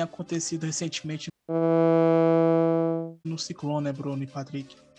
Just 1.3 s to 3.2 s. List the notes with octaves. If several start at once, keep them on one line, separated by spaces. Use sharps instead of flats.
E3